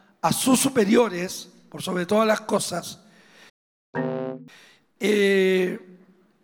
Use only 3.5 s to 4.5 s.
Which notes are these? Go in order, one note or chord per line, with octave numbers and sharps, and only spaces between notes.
C3 D#3 B3 C4